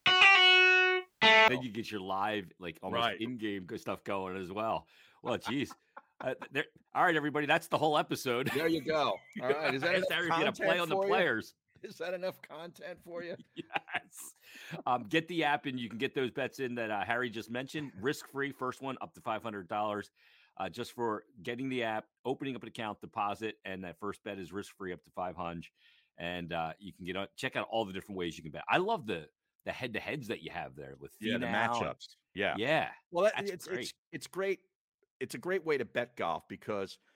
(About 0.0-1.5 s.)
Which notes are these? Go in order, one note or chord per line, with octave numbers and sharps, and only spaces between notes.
F#4
G4
F#4
A3